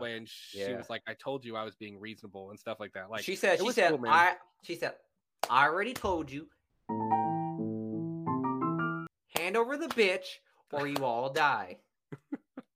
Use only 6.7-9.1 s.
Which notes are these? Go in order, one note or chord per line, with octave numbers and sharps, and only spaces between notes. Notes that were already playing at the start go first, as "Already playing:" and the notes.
A2 A#5
A5
G5 A#5
E3
A2
E3
C3 A5 C6
A#5 D6
E3 C6 E6
D6 F6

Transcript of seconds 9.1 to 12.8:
hand over the bitch or you all die.